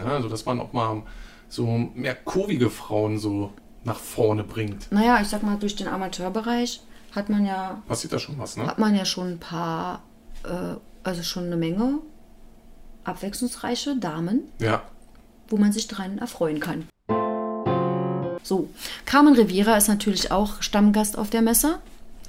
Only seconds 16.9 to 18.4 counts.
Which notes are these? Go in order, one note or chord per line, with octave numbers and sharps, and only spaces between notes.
A3 C4 F4
C#3 F#3 C4 F4
F3